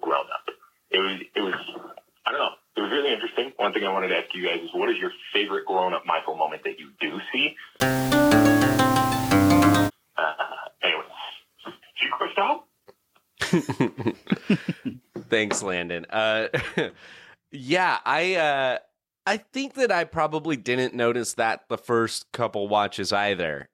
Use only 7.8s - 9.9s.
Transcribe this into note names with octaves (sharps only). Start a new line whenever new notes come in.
C3
D4
A2
C#5
C3
C4
C4
A5
G2
F3
G#2
D#4